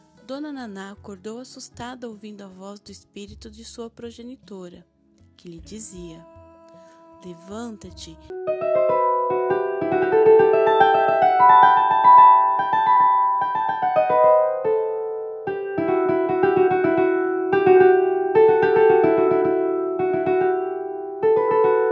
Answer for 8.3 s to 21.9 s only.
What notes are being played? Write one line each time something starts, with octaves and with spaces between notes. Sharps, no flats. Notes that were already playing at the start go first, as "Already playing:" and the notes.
Already playing: F#4
D#5
E5
C5
B4
F#4
G4
E4
F#4
G4
A4
A4
G4
E5
A5
G5
E5
E5
F#5
B5
A5
G5
A5
A5
B5
A5
G5
A5
B5
A5
G5
A5
G5
F#5
D#5
B4
C5
A4
G4
E4
F#4
E4
F#4
G4
F#4
F#4
E4
F#4
G4
F#4
G4
A4
F#4
G4
A4
F#4
E4
F#4
E4
E4
F#4
E4
F#4
G4
A4
B4
A4
F#4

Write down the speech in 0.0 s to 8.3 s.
Dona Naná acordou assustada ouvindo a voz do espírito de sua progenitora, que lhe dizia: Levanta-te